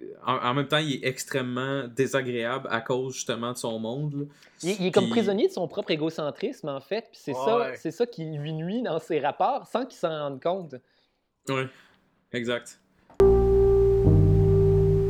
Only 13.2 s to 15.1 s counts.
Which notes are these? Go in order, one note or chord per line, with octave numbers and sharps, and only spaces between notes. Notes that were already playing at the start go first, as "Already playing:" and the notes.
Already playing: A#1 A#2 G4
G1 G2 D#3